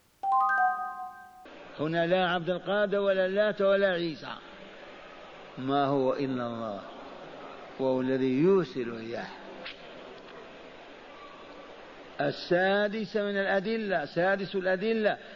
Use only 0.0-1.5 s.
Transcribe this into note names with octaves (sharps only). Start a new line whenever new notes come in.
G5
C6
D#6
G6
F#5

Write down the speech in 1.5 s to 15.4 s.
هنا لا عبد القادر ولا اللات ولا عيسى. ما هو إلا الله؟ وهو الذي يرسل الرياح السادس من الأدلة سادس الأدلة